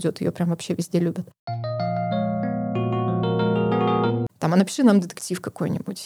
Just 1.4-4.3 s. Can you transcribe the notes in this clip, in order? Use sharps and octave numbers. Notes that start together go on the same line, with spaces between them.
A#2 F5
D#5
F3 F5
F5
G#3 C#5
B3
A#2 F#4
F#4
F3
A#4
G#3 A#4
G#4
B3 G#4
F#4
G#4
A#2 A#4